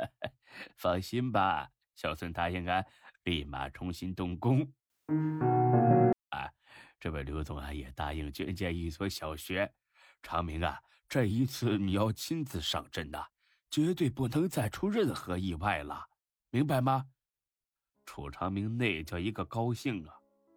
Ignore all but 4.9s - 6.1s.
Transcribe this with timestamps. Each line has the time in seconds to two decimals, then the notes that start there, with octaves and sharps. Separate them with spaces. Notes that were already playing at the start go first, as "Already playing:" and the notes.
5.09 D#3
5.41 B2
5.73 A#2
5.90 F#3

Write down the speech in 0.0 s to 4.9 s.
放心吧，小孙答应啊，立马重新动工